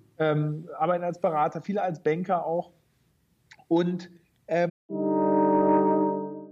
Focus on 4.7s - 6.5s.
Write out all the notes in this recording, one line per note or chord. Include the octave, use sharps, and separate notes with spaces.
D3 G3 D#4